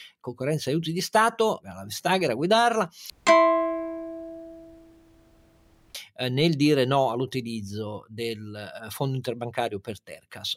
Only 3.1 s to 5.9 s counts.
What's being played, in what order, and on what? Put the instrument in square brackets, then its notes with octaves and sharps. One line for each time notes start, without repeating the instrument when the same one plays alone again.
[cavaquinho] E4 C6